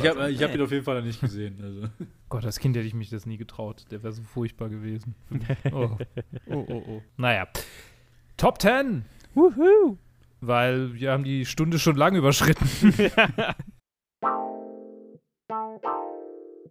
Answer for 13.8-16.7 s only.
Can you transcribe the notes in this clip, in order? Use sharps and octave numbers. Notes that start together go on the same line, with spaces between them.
A3 C4 D#4 G4 A#4
A3 A4
D#4 F4 G4 A4 A#4 C5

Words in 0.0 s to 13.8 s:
ich habe Also, hab ihn auf jeden Fall noch nicht gesehen. Also. Gott, als Kind hätte ich mich das nie getraut. Der wäre so furchtbar gewesen. Oh. oh, oh, oh. Naja. Top 10! Wuhu! Weil wir haben die Stunde schon lang überschritten.